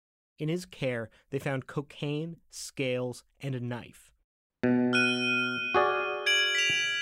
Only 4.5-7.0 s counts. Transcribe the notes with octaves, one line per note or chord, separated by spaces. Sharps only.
B2
F6 F#6 D#7
F#4 G#4 D5
G#6 D7 F#7
B6 F7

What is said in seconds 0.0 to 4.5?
In his care, they found cocaine, scales, and a knife.